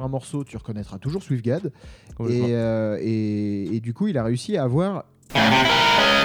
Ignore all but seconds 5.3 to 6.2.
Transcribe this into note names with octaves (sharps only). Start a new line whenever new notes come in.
A2 C#3
C3
E4 A#4
G#3 C#4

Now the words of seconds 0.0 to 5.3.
un morceau, tu reconnaîtras toujours Swiftgad. Et, euh, et, et du coup, il a réussi à avoir